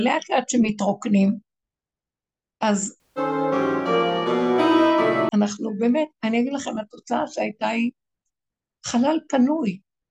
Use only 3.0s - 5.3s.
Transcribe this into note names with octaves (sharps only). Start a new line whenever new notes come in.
D#3 C#4 A4 C5
G#2 E3 F#3 C#4 G4
F3 A#3 D5
B2
D#4 E4
A#2 C#3 F#3 A3 E4 D5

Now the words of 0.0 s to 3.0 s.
לאט לאט שמתרוקנים, אז